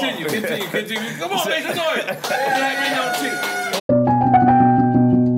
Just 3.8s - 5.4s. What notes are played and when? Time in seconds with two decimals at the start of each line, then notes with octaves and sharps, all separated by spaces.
3.89 B2 D5
4.07 B2 G#5
4.21 B2 G5
4.34 F#5
4.42 B2
4.48 G5
4.60 B2
4.78 B2
4.94 B2
5.12 B2